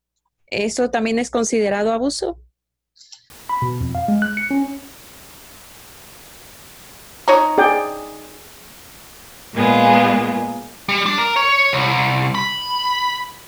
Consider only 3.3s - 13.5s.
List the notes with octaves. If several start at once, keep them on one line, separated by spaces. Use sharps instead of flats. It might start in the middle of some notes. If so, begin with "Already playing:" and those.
B5
B2
F2
F5
G#3
F#6
C#7
C#4
D#4 C#5 A#5
G#4 D5 G5
A#2 G#3 A#3 B3 F4 G#4
G3
D4
A#4
C#5
C2
B5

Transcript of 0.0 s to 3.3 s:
¿Eso también es considerado abuso?